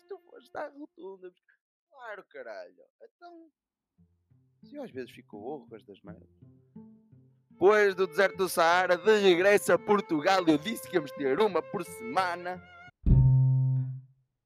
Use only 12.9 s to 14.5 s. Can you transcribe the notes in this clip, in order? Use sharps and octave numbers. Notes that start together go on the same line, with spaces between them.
C3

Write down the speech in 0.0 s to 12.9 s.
Tu foste à rotunda. Claro, caralho. Então. Se eu às vezes fico burro com estas merdas. Depois do deserto do Saara, de regresso a Portugal, eu disse que íamos ter uma por semana.